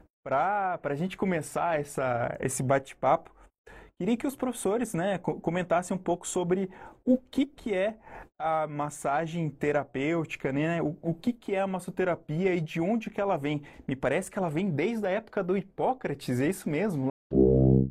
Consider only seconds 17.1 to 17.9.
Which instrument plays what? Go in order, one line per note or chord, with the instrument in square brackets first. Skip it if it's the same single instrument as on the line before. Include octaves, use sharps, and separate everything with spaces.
[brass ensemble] C2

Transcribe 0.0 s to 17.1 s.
para a gente começar essa, esse bate-papo, Queria que os professores né, comentassem um pouco sobre o que, que é a massagem terapêutica, né? O, o, que, que é a massoterapia e de onde que ela vem. Me parece que ela vem desde a época do Hipócrates, é isso mesmo?